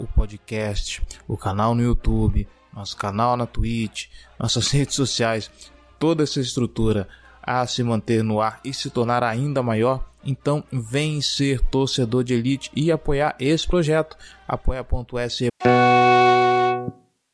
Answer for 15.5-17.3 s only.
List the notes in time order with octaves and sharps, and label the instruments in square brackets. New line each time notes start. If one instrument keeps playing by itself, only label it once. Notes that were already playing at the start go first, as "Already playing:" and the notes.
[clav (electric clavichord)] B2 F#5 [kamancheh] F#4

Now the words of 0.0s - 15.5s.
o podcast, o canal no YouTube, nosso canal na Twitch, nossas redes sociais, toda essa estrutura a se manter no ar e se tornar ainda maior, então vem ser torcedor de elite e apoiar esse projeto. apoia.se